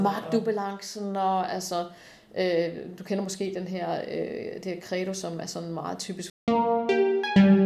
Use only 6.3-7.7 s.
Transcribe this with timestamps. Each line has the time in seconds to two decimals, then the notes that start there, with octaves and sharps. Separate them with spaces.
6.48 A#3
6.89 G4
7.23 G#5
7.36 G3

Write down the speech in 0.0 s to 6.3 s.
Og magtubalancen og altså Øh, du kender måske den her, øh, det her credo, som er sådan meget typisk